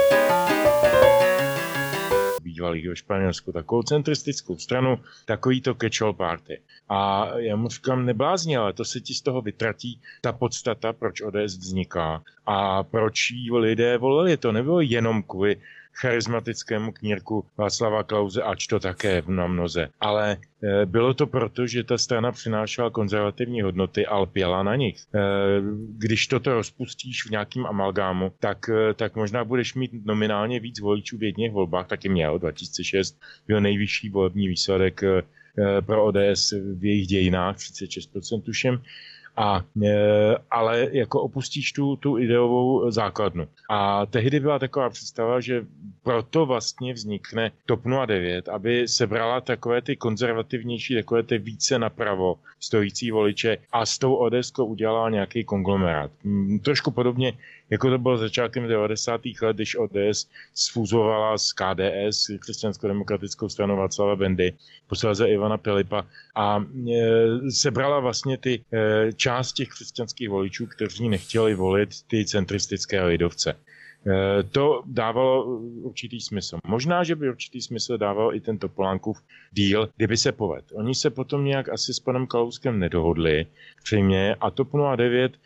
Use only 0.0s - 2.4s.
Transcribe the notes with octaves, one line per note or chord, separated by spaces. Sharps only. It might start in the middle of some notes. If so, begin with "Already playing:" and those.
Already playing: C#5
G#3 B3 D#4 G4
F3
G#3 B3 D#4 G4
B2 D5
F#3 B3 D5
C5
B2 C#5
F#3 B3
C#3
E3 G3
C#3
E3 G3
G3 B4